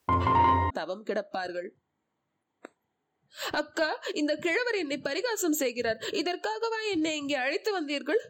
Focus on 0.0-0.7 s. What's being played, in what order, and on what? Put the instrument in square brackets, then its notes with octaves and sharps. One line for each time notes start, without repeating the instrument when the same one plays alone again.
[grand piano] F2 [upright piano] C6
[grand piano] F2 [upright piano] C6
[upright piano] A#5
[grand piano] F2 [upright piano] C6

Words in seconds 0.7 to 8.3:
தவம் கிடப்பார்கள். அக்கா இந்த கிழவர் என்னை பரிகாசம் செய்கிறார். இதற்காகவா என்னை இங்கே அழைத்து வந்தீர்கள்?